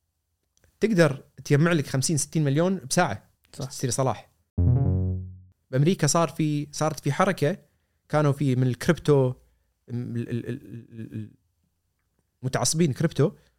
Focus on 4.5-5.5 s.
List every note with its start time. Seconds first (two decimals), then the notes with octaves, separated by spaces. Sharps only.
4.58 F2
4.67 B2
4.76 C#3
4.85 F#2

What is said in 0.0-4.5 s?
تقدر تجمع لك 50 60 مليون بساعة. صح. تشتري صلاح.